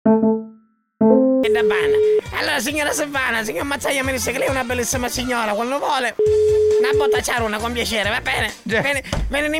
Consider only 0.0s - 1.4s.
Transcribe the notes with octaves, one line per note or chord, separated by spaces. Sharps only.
A3
A3
A3
C4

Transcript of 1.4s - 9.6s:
è da bana. Allora, signora Silvana, signor Mazzaglia mi disse che lei è una bellissima signora, quando vuole. Una botta c'ha una con piacere, va bene? Vieni nei